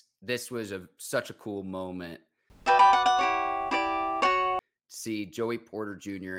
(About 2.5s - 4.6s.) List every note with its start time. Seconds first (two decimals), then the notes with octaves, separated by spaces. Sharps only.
2.66 F#4 B4 D5 E5 G5
2.79 G5 B5
2.93 F#5
3.06 F#5
3.19 E4 G4 C#5
3.71 E4 G4 D5
4.22 F#4 C#5 F#5